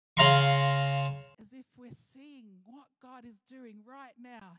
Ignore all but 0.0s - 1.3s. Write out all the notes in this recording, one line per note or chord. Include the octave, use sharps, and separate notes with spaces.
C#3 F5 A#5 C6 C#6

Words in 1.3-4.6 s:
as if we're seeing what God is doing right now